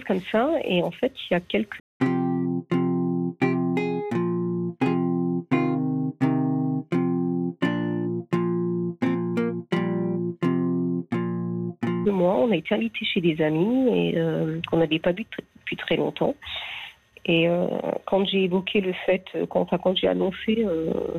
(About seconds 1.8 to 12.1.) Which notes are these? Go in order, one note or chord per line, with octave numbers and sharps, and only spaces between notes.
C3 F3 G4
C3 F3
C3 F3 G4
G#4
A#2 F3
C3 F3 G#4
C3 D#3 F4
C3 D#3
C3 F3
A#2 F3 D4
A#2 F3
A#2 F3 C4
A#3
A#2 F3 G3
C3 F3
A#2 F3
A#2 F3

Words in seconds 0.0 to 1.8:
comme ça. Et en fait, il y a quelques